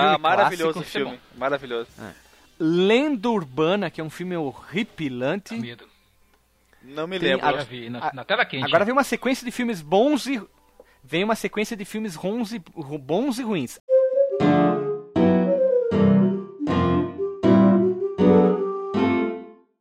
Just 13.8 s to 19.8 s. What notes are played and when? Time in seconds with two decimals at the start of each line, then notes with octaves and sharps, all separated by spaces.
13.89 C5
14.09 C5
14.14 C#5
14.31 G4
14.39 D3 F3 A3 D4 G#4
15.16 F#3 B3 E4 G4
15.46 C#5
15.56 C5
15.69 B4
15.80 A#4
15.91 C3 E3 G3 A#3 A4
16.20 F#4
16.29 G4
16.59 D4
16.66 F2 C3 F3 A#3 C#4
16.92 D4
17.18 G4
17.43 A#2 G3 C4 E4 F#4
17.61 F4
17.81 F#4
18.00 G4
18.18 F#3 B3 D4 F#4 G#4
18.31 A4
18.42 G#4
18.57 G4
18.94 A3 C4 F4 A4